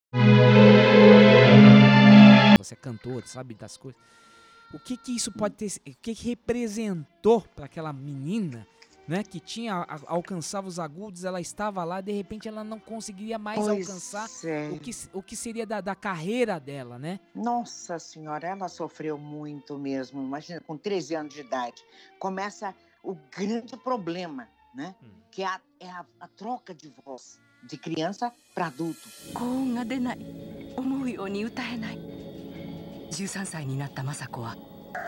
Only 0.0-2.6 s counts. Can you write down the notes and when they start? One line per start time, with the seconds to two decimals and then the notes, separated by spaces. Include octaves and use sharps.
0.12 B2 G#4 B4
0.17 G#3
0.44 A4 C5
1.08 C5 E5
1.40 C3 G#3 D5 F5
1.73 F5 A5
2.04 E5 G#5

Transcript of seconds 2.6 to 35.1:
Você é cantora, sabe das coisas O que que isso pode ter, o que que representou para aquela menina, né, que tinha a- alcançava os agudos, ela estava lá, de repente ela não conseguiria mais pois alcançar é. o que, o que seria da, da carreira dela, né? Nossa Senhora, ela sofreu muito mesmo. Imagina, com 13 anos de idade. Começa o grande problema, né? Hum. Que é a, é a- a troca de voz de criança para adulto. 高音が出ない思うように歌えない 13歳になった雅子は